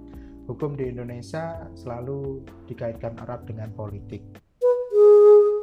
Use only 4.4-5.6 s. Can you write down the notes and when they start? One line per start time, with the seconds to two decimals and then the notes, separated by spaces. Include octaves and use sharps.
4.62 B4
4.92 G#4